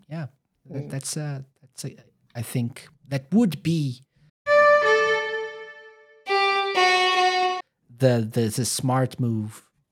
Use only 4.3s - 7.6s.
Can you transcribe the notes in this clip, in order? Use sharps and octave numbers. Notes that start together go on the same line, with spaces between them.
D5
A4
G4
F#4
F#4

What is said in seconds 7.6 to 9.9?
the the the smart move,